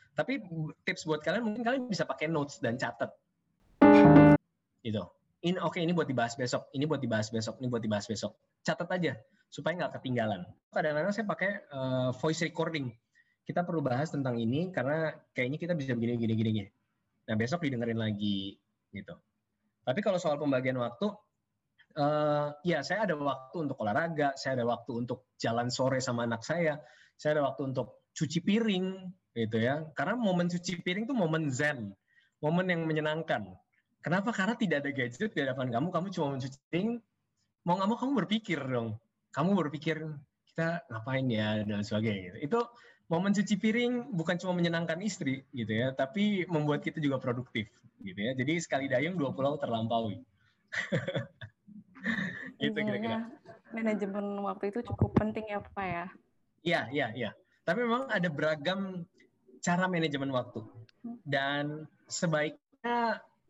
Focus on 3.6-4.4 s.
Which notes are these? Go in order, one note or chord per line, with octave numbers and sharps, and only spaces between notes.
G#3 D4
D#2
D4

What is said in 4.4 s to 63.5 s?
gitu. Ini oke okay, ini buat dibahas besok, ini buat dibahas besok, ini buat dibahas besok. Catat aja supaya nggak ketinggalan. Kadang-kadang saya pakai uh, voice recording. Kita perlu bahas tentang ini karena kayaknya kita bisa begini gini gini gini Nah besok didengerin lagi gitu. Tapi kalau soal pembagian waktu, uh, ya saya ada waktu untuk olahraga, saya ada waktu untuk jalan sore sama anak saya, saya ada waktu untuk cuci piring gitu ya. Karena momen cuci piring itu momen zen, momen yang menyenangkan. Kenapa? Karena tidak ada gadget di hadapan kamu, kamu cuma mencuci piring, mau nggak mau kamu berpikir dong. Kamu berpikir kita ngapain ya dan sebagainya. Gitu. Itu momen cuci piring bukan cuma menyenangkan istri gitu ya, tapi membuat kita juga produktif gitu ya. Jadi sekali dayung dua pulau terlampaui. gitu kira-kira. Manajemen waktu itu cukup penting ya Pak ya. Iya, iya, iya. Tapi memang ada beragam cara manajemen waktu. Dan sebaiknya